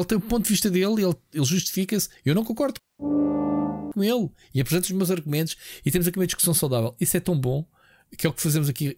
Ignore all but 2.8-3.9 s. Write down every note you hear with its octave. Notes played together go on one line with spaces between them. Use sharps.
D#2 G#2 D4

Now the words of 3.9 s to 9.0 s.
com ele e apresento os meus argumentos e temos aqui uma discussão saudável. Isso é tão bom que é o que fazemos aqui,